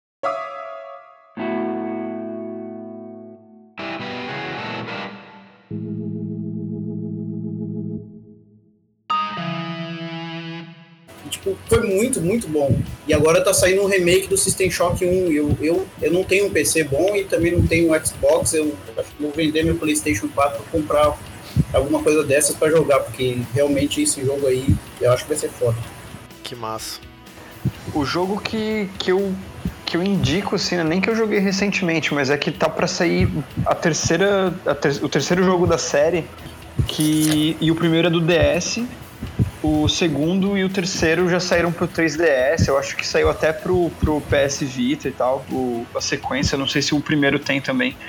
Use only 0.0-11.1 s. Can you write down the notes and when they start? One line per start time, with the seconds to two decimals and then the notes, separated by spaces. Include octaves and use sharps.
0.23 C#5 E5 F5 D6 D#6
1.37 A2 B3 E4 F#4
3.79 G3 E4 G4 E5 G#5
3.99 B2 G3 B4
4.28 C#3 E3 F#4 G#4
4.57 A#2 E3 F#3 G#3 B3 A4
4.88 G3 D4 D#4 F4 A#4 B4
5.71 A2 E3 G#3
9.10 G#3 A#5 D#6
9.37 D3 E3 F3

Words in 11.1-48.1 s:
tipo, foi muito, muito bom. E agora tá saindo um remake do System Shock 1. Eu, eu, eu não tenho um PC bom e também não tenho um Xbox. Eu vou vender meu PlayStation 4 para comprar alguma coisa dessas para jogar, porque realmente esse jogo aí eu acho que vai ser foda. Que massa. O jogo que, que eu que eu indico, assim, né? nem que eu joguei recentemente, mas é que tá para sair a terceira, a ter, o terceiro jogo da série, que e o primeiro é do DS, O segundo e o terceiro já saíram pro 3DS, eu acho que saiu até pro, pro PS Vita e tal, o, a sequência, não sei se o primeiro tem também.